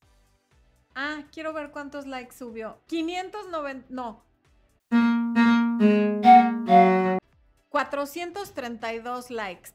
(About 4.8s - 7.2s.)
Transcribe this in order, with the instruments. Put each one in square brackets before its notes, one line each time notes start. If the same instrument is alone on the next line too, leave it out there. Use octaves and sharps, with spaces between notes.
[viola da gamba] A#3
A#3
G#3
[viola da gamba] A#3 [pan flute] F#5
[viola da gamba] F#3 [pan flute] F5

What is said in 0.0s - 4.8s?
Ah, quiero ver cuántos likes subió. 590, no.